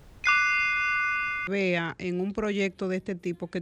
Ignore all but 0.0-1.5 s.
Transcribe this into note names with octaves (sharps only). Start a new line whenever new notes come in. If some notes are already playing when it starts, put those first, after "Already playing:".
D6 F#6 C7 D#7